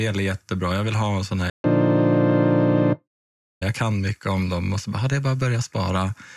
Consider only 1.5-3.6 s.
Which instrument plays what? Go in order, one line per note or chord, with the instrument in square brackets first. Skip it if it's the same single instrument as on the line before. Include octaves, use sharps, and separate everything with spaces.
[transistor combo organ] A#2 D3 F3 D4 D#4 C5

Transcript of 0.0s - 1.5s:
El är jättebra. Jag vill ha en sån här.